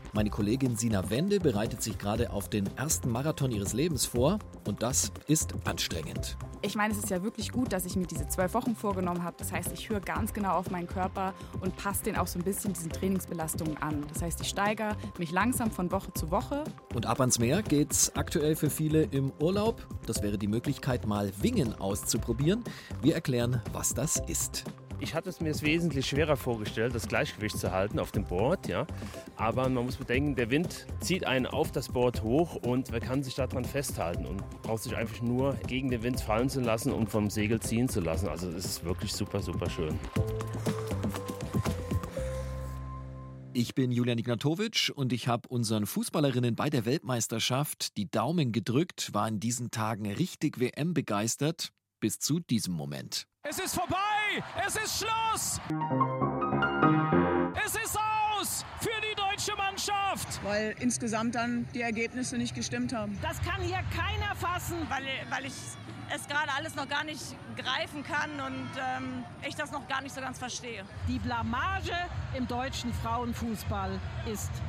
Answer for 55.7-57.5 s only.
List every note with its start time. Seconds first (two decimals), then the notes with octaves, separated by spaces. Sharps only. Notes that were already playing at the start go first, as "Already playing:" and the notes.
Already playing: D#3
55.81 A#5
55.90 C3
56.00 C6
56.21 C#2 C#6
56.41 D#6
56.52 C#2
56.62 F6
56.82 D#3 D#6
57.12 F2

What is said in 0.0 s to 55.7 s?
Meine Kollegin Sina Wende bereitet sich gerade auf den ersten Marathon ihres Lebens vor und das ist anstrengend. Ich meine, es ist ja wirklich gut, dass ich mir diese zwölf Wochen vorgenommen habe. Das heißt, ich höre ganz genau auf meinen Körper und passe den auch so ein bisschen diesen Trainingsbelastungen an. Das heißt, ich steigere mich langsam von Woche zu Woche. Und ab ans Meer geht's aktuell für viele im Urlaub. Das wäre die Möglichkeit, mal Wingen auszuprobieren. Wir erklären, was das ist. Ich hatte es mir wesentlich schwerer vorgestellt, das Gleichgewicht zu halten auf dem Board, ja. Aber man muss bedenken, der Wind zieht einen auf das Board hoch und man kann sich daran festhalten und braucht sich einfach nur gegen den Wind fallen zu lassen und vom Segel ziehen zu lassen. Also es ist wirklich super, super schön. Ich bin Julian Ignatowitsch und ich habe unseren Fußballerinnen bei der Weltmeisterschaft die Daumen gedrückt, war in diesen Tagen richtig WM begeistert, bis zu diesem Moment. Es ist vorbei! Es ist Schluss!